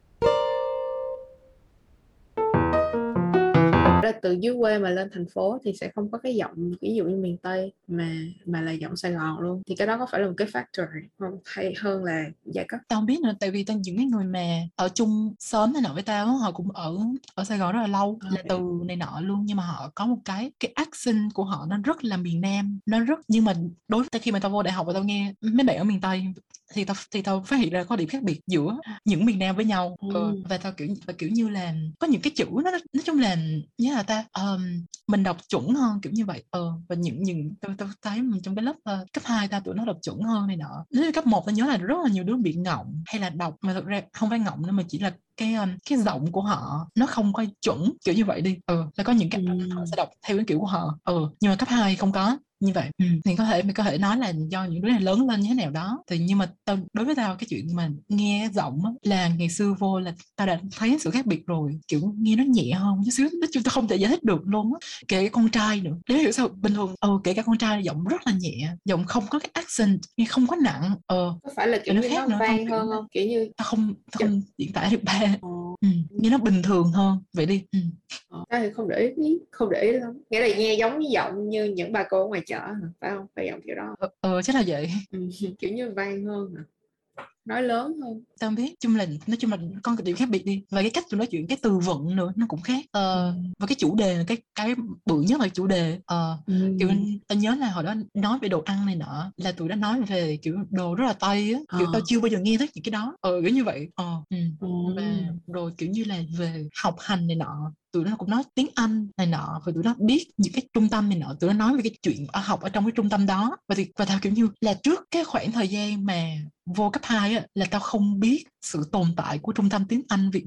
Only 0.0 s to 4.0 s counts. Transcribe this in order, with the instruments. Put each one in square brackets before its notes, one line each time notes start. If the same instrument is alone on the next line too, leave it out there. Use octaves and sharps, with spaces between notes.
[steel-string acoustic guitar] A#4 C5 D5
[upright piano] A4
E2
D#5
A#3
F3
F#4
E3
E2
F2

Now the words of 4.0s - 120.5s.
là từ dưới quê mà lên thành phố thì sẽ không có cái giọng ví dụ như miền Tây mà mà là giọng Sài Gòn ngọt luôn. Thì cái đó có phải là một cái factor không hay hơn là giai cấp? Tao không biết nữa tại vì tao những cái người mà ở chung sớm này nọ với tao họ cũng ở ở Sài Gòn rất là lâu à, là từ này nọ luôn. Nhưng mà họ có một cái cái accent của họ nó rất là miền Nam nó rất nhưng mà đối với khi mà tao vô đại học và tao nghe mấy bạn ở miền Tây thì tao thì tao phát hiện ra có điểm khác biệt giữa những miền Nam với nhau ừ. ừ. và tao kiểu và kiểu như là có những cái chữ nó nói chung là như là ta um, mình đọc chuẩn hơn kiểu như vậy ờ và những những tao tao thấy trong cái lớp uh, cấp 2 ta tụi nó đọc chuẩn hơn này nọ nếu cấp 1 ta nhớ là rất là nhiều đứa bị ngọng hay là đọc mà thực ra không phải ngọng nữa mà chỉ là cái cái giọng của họ nó không có chuẩn kiểu như vậy đi ừ là có những cái ừ. họ sẽ đọc theo cái kiểu của họ ừ nhưng mà cấp 2 không có như vậy ừ. thì có thể mình có thể nói là do những đứa này lớn lên như thế nào đó. Thì nhưng mà tao đối với tao cái chuyện mà nghe giọng á, là ngày xưa vô là tao đã thấy sự khác biệt rồi. Kiểu nghe nó nhẹ hơn chút xíu nói chung tao không thể giải thích được luôn á. Kể cả con trai nữa. Nếu hiểu sao bình thường ờ kể cả con trai giọng rất là nhẹ giọng không có cái accent nghe không có nặng ờ. Có phải là kiểu nó khác nó vang hơn không? Kiểu như tao không tao không diễn tả được ba. Ờ. ừ. Nghe nó bình thường hơn vậy đi. Ừ. thì không để ý không để ý lắm nghĩa là nghe giống như giọng như những bà cô ở ngoài chợ phải không? Phải giọng kiểu đó. Ờ, ờ chắc là vậy. Ừ, kiểu như vang hơn hả nói lớn hơn tao không biết chung là nói chung là con cái điểm khác biệt đi và cái cách tụi nói chuyện cái từ vựng nữa nó cũng khác ờ, ừ. và cái chủ đề cái cái bự nhất là chủ đề ờ, ừ. kiểu tao nhớ là hồi đó nói về đồ ăn này nọ là tụi đã nói về kiểu đồ rất là tây á kiểu ờ. tao chưa bao giờ nghe thấy những cái đó ờ kiểu như vậy ờ ừ. Ừ. và rồi kiểu như là về học hành này nọ tụi nó cũng nói tiếng Anh này nọ và tụi nó biết những cái trung tâm này nọ. Tụi nó nói về cái chuyện ở học ở trong cái trung tâm đó. Và thì và tao kiểu như là trước cái khoảng thời gian mà vô cấp 2 á là tao không biết sự tồn tại của trung tâm tiếng Anh Việt